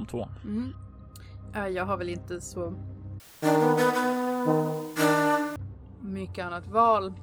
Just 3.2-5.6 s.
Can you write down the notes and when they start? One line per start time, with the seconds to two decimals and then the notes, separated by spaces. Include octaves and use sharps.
3.43 D#3 D4
3.60 B3
3.77 B3
3.94 B3
4.46 D#3
4.97 D#3 D4